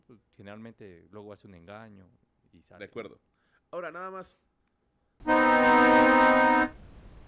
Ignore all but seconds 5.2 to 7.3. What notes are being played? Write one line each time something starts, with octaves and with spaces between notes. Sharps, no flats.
B3 C4 D#4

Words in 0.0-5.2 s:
Pues, generalmente luego hace un engaño y sale. De acuerdo. Ahora, nada más.